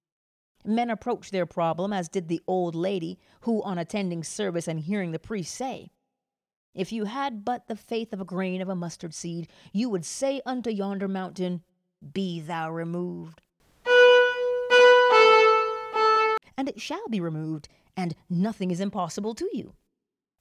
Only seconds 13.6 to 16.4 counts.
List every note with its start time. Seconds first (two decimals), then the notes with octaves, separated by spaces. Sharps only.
13.87 B4
14.71 B4
15.11 A4
15.94 A4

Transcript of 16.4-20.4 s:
and it shall be removed, and nothing is impossible to you.